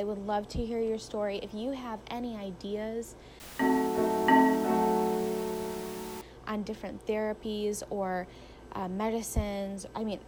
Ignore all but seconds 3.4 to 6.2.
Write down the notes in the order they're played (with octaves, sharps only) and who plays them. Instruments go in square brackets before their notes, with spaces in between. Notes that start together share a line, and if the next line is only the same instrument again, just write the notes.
[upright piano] F#3 A3 D#4 F#4 A4 [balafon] C4
[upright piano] F#3 A3 D#4 F#4 A4
[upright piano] F#3 A3 D#4 F#4 A4 [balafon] C4
[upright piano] F#3 A3 D#4 F#4 A4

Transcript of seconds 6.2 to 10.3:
on different therapies or uh, medicines, I mean,